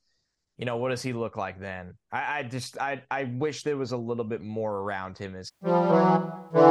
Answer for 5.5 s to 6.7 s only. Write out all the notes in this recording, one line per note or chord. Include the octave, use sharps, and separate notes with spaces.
F3 G3
E3 F#3
D3 E3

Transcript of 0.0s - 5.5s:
you know, what does he look like then? I, I just I I wish there was a little bit more around him is